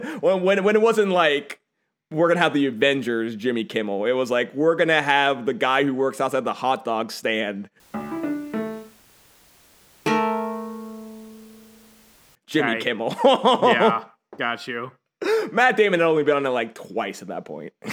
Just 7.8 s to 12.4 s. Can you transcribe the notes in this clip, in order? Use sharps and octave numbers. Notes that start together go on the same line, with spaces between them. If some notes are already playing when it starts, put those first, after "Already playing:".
D2
E4
D4
A3
A3 A#4